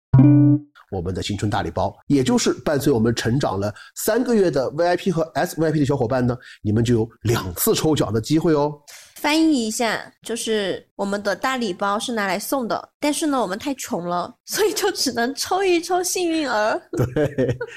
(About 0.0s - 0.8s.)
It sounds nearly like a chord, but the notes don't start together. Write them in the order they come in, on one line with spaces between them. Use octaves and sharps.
C3 C4 D4